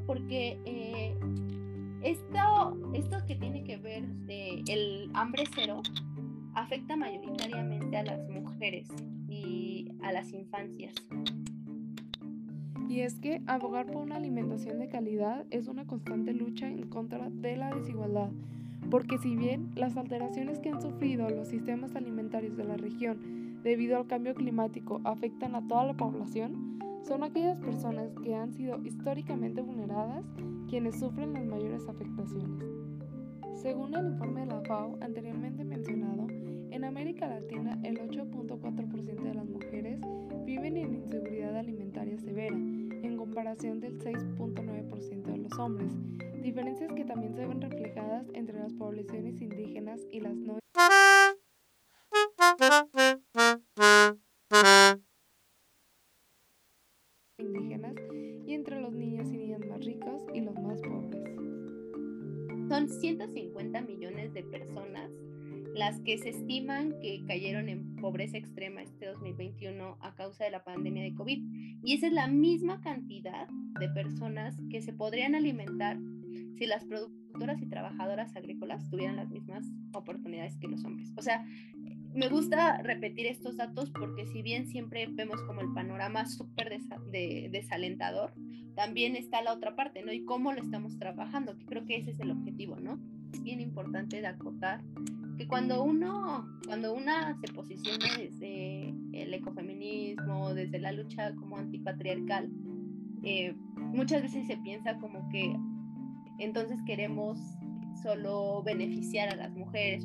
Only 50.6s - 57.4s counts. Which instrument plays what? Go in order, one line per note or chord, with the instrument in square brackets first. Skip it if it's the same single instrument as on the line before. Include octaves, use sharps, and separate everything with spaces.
[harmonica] F4
G4
G#4
F4
C4
D4
C4
A#3
G#3
G#3
G3